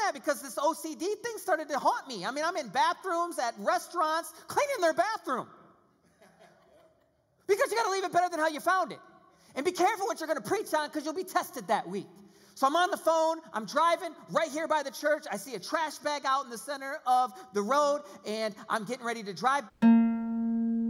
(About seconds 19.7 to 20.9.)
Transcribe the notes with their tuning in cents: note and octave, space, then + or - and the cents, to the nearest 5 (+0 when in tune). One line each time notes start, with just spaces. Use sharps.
A#3 -30